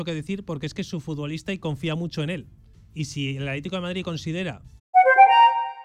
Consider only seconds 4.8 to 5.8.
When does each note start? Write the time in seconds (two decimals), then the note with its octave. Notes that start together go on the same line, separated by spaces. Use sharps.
4.95 F#5
5.06 C5
5.17 G5
5.28 A#5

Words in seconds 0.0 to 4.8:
que decir porque es que es su futbolista y confía mucho en él. Y si el Atlético de Madrid considera